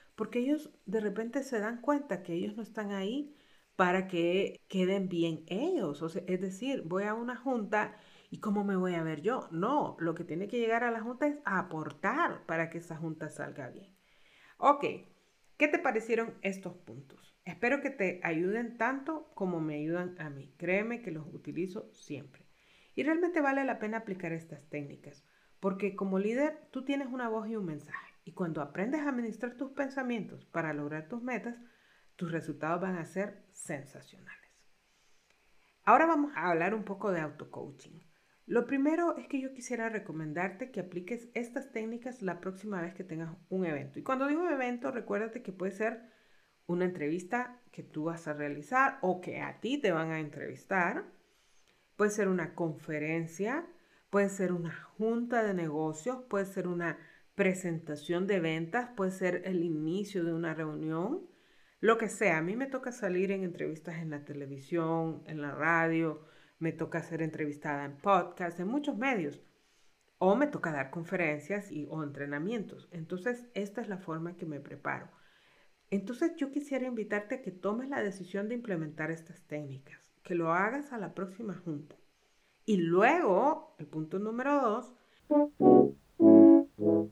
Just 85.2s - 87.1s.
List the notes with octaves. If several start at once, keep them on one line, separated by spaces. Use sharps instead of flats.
D4
C#2 B2 G#3 B3 D4 F#4
A2 F#3 A3 C#4 E4
G#2 E3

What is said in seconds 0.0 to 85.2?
porque ellos de repente se dan cuenta que ellos no están ahí para que queden bien ellos. O sea, es decir, voy a una junta y ¿cómo me voy a ver yo? No, lo que tiene que llegar a la junta es aportar para que esa junta salga bien. Ok, ¿qué te parecieron estos puntos? Espero que te ayuden tanto como me ayudan a mí. Créeme que los utilizo siempre. Y realmente vale la pena aplicar estas técnicas. Porque como líder tú tienes una voz y un mensaje. Y cuando aprendes a administrar tus pensamientos para lograr tus metas, tus resultados van a ser sensacionales. Ahora vamos a hablar un poco de auto-coaching. Lo primero es que yo quisiera recomendarte que apliques estas técnicas la próxima vez que tengas un evento. Y cuando digo evento, recuérdate que puede ser una entrevista que tú vas a realizar o que a ti te van a entrevistar. Puede ser una conferencia, puede ser una junta de negocios, puede ser una presentación de ventas, puede ser el inicio de una reunión, lo que sea. A mí me toca salir en entrevistas en la televisión, en la radio, me toca ser entrevistada en podcast, en muchos medios. O me toca dar conferencias y, o entrenamientos. Entonces, esta es la forma que me preparo. Entonces, yo quisiera invitarte a que tomes la decisión de implementar estas técnicas, que lo hagas a la próxima junta. Y luego, el punto número dos,